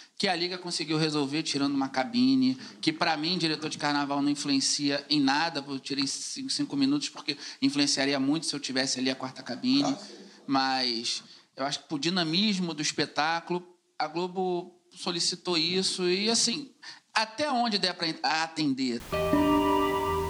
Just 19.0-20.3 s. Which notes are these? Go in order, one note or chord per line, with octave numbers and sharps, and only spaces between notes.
E2 G4 D#5
D4 A#5 B5 D6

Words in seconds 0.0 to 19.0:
que a Liga conseguiu resolver tirando uma cabine, que para mim, diretor de carnaval, não influencia em nada, eu tirei cinco, cinco minutos, porque influenciaria muito se eu tivesse ali a quarta cabine. Mas eu acho que por dinamismo do espetáculo, a Globo solicitou isso e assim, até onde der para atender.